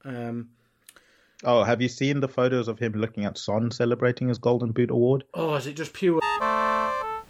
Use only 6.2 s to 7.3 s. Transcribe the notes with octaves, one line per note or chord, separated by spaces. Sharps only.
G#4 A5 A#5
A3 C5 D5
A4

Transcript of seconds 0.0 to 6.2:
Um, Oh, have you seen the photos of him looking at Son celebrating his Golden Boot award? oh, is it just pure?